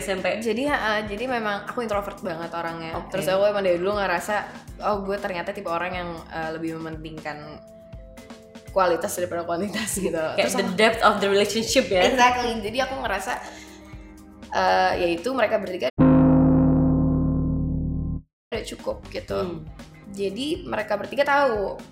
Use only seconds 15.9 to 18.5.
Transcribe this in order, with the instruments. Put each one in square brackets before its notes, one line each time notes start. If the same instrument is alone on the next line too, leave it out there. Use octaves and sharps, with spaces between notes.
[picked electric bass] D1 D#3 C4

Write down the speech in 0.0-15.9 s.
SMP. jadi ha, jadi memang aku introvert banget orangnya Oke. terus aku emang dari dulu ngerasa oh gue ternyata tipe orang yang eh, lebih mementingkan kualitas daripada kuantitas gitu Kayak terus the aku, depth of the relationship ya. exactly jadi aku ngerasa eh yaitu mereka bertiga